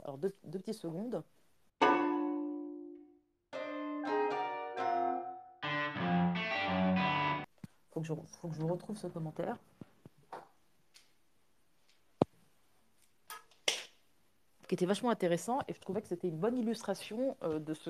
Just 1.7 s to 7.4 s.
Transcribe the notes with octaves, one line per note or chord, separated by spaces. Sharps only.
D4 F4 C#5 F#5 A5 B5
D4 C5 D#5
C4 D#4 G#4
F#4 A#4 D5
A#2 C4 F4 F#5
D3
C2 F2
A3
D4 G4
F#2
D2 B3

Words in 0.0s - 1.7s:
Alors deux, petites secondes.